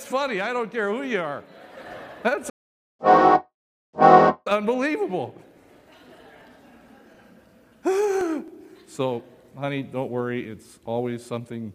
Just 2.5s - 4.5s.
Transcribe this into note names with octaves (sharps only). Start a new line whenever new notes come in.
E2 D#3 G#3 C4 F#4
E2 D#3 G#3 C4 F#4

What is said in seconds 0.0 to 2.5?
funny. I don't care who you are. That's